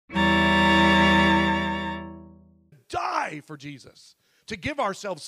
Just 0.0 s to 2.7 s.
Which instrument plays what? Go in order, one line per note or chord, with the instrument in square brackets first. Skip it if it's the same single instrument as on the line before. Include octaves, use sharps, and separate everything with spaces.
[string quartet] E2 G3 E4 C#5 A#5 A6